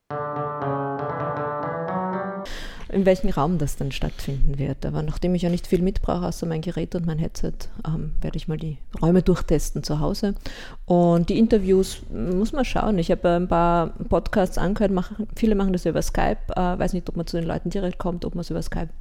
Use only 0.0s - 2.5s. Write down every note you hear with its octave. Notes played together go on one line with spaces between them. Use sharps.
D3
D3
C#3
D3
E3
D3
D3
E3
F#3
G3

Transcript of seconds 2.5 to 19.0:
in welchem Raum das dann stattfinden wird. Aber nachdem ich ja nicht viel mitbrauche, außer mein Gerät und mein Headset, ähm, werde ich mal die Räume durchtesten zu Hause. Und die Interviews muss man schauen. Ich habe ein paar Podcasts angehört, machen, viele machen das über Skype. Äh, weiß nicht, ob man zu den Leuten direkt kommt, ob man es über Skype